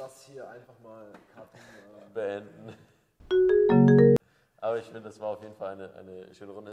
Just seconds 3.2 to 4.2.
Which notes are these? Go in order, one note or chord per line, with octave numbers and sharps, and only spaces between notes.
F#4
G#4
C#3 F#3 A#3
G#4
A#4